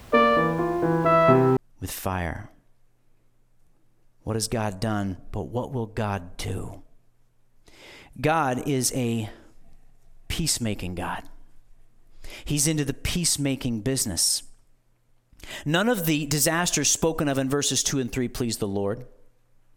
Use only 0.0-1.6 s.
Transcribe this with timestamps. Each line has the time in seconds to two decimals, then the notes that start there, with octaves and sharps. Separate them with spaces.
0.13 A#3 D5
0.36 E3
0.58 F4
0.82 E3
1.04 E3 E5
1.28 C3